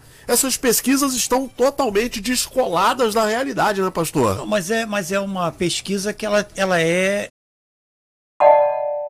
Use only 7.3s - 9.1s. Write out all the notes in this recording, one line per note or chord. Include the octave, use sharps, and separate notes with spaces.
D5 D#5 F5 F#5 A5 B5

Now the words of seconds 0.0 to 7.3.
essas pesquisas estão totalmente descoladas da realidade, né, pastor? Não, Mas é, mas é uma pesquisa que ela, ela é